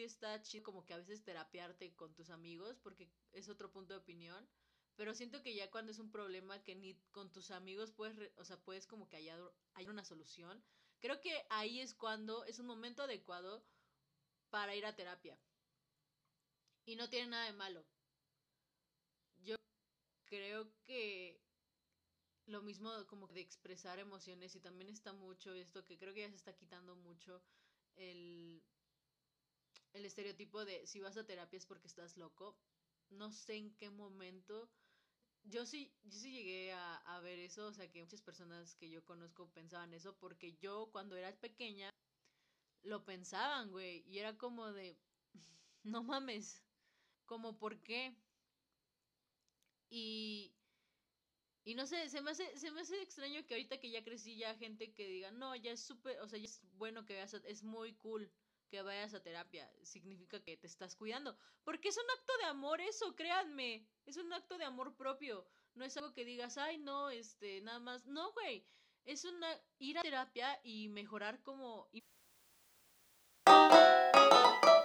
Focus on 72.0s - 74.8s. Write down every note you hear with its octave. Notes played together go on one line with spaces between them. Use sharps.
D#4 G4
C4 E4 F#4
C#4 G#4
B3 A4
B5
D5 E5